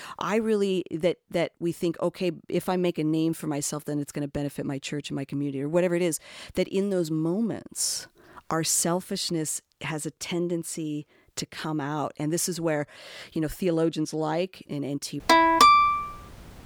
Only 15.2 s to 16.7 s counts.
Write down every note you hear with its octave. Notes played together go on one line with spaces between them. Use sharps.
E4
D6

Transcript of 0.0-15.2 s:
I really that that we think okay, if I make a name for myself, then it's going to benefit my church and my community, or whatever it is. That in those moments, our selfishness has a tendency to come out. And this is where, you know, theologians like an N.T.